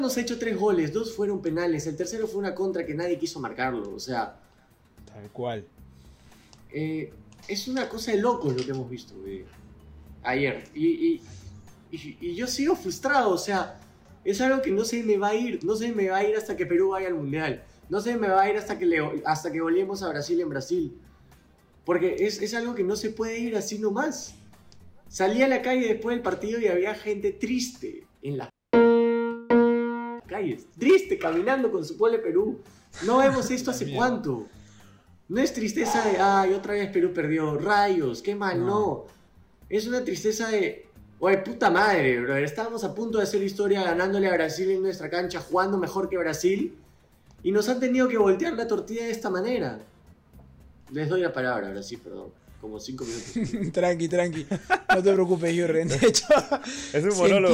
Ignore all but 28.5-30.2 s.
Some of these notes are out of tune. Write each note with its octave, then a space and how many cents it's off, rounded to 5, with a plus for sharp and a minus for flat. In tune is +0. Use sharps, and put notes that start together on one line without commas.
A#3 +0
A#3 +25